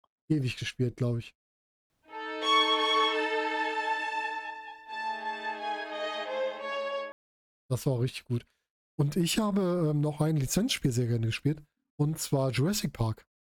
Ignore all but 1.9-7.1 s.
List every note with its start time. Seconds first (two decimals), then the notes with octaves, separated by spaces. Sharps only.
2.08 D#4 A4
2.43 C#6
2.78 C#6
3.14 A5
4.89 A3 D#4 G#4 A5
5.23 A5
5.59 G#5
5.94 D#5
6.29 C5
6.64 C#5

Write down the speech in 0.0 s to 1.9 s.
ewig gespielt, glaube ich.